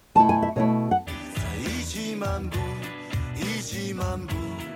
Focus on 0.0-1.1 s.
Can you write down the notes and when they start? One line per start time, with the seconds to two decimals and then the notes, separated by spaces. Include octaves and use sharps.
0.15 B2 A3 E4 A5
0.29 G#5
0.42 E5
0.56 B2 A3 E4 C#5
0.91 F#5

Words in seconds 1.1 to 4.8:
在一起漫步，一起漫步，